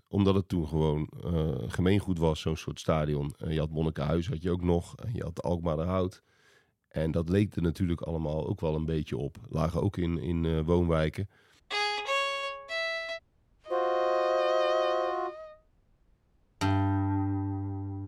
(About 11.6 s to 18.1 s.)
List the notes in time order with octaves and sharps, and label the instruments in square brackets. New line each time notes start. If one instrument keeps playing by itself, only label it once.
[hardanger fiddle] G#4
C#5
E5
[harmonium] F4 F#4 [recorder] C5 [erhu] D#5
[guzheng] G2